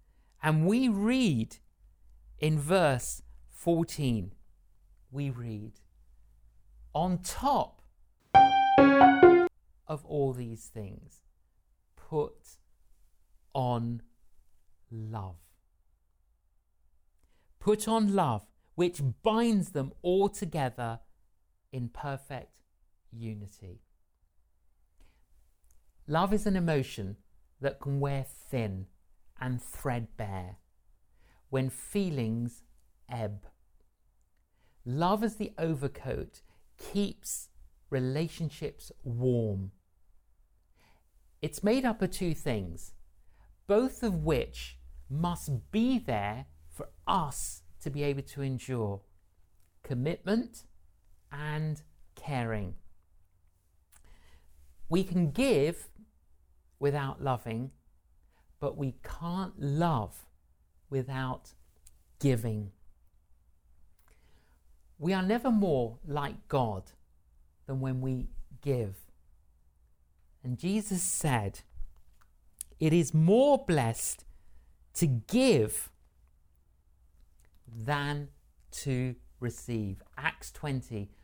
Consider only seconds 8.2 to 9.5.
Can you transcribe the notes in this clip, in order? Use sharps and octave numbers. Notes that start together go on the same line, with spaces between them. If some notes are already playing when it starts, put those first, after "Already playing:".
G5
C#4
F#5
F4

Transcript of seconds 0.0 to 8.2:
And we read in verse 14, we read, on top